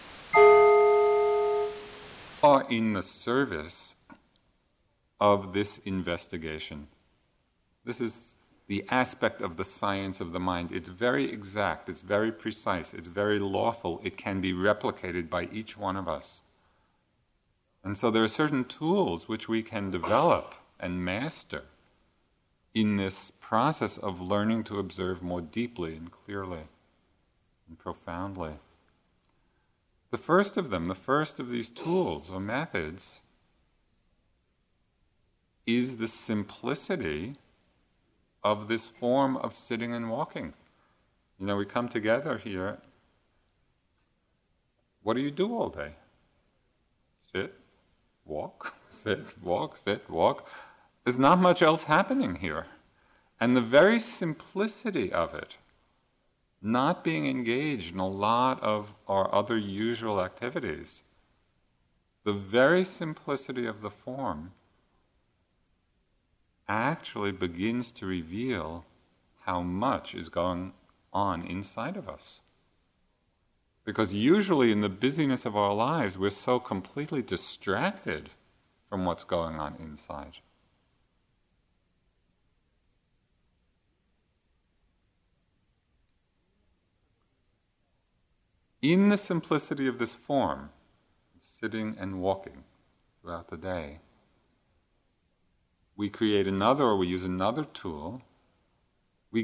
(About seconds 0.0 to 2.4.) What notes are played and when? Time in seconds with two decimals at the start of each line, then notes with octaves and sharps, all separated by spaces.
0.33 G#4 E5 F5 A5 D#6 C7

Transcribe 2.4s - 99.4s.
are in the service of this investigation. This is the aspect of the science of the mind. It's very exact, it's very precise, it's very lawful, it can be replicated by each one of us. And so there are certain tools which we can develop and master in this process of learning to observe more deeply and clearly and profoundly. The first of them, the first of these tools or methods, is the simplicity of this form of sitting and walking. You know, we come together here. What do you do all day? Sit, walk, sit, walk, sit, walk. There's not much else happening here. And the very simplicity of it not being engaged in a lot of our other usual activities, the very simplicity of the form actually begins to reveal how much is going on inside of us. Because usually in the busyness of our lives, we're so completely distracted from what's going on inside. In the simplicity of this form, of sitting and walking throughout the day, we create another or we use another tool, we